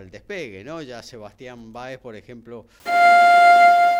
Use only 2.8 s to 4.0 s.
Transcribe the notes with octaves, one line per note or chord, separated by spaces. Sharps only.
F5